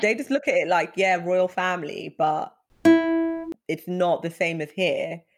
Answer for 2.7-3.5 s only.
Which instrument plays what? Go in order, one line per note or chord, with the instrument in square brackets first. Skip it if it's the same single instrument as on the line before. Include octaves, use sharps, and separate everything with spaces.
[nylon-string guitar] E4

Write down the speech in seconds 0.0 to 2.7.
They just look at it like, yeah, royal family, but